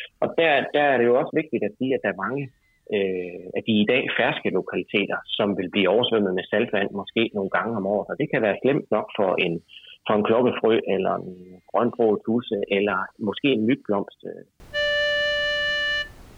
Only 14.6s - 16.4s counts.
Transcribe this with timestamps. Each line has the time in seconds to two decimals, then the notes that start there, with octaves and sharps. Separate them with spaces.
14.74 D5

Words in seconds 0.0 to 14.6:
Og der, der er det jo også vigtigt at sige, at der er mange øh, af de i dag ferske lokaliteter, som vil blive oversvømmet med saltvand måske nogle gange om året. Og det kan være slemt nok for en, for en klokkefrø, eller en grønbrået tusse, eller måske en mygblomst.